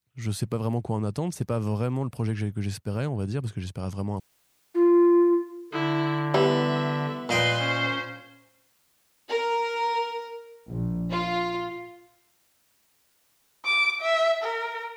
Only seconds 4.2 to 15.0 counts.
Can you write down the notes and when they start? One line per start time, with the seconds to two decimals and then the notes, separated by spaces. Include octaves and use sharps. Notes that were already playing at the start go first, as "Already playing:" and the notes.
4.75 F4
5.72 D3 E4
6.34 E3 G3 B3 E5
7.29 A#2 B4 D#5 G5 C6
7.59 C#4 C5
9.29 A#4
10.69 A#1
11.11 F4
13.65 D6
14.01 E5
14.43 A#4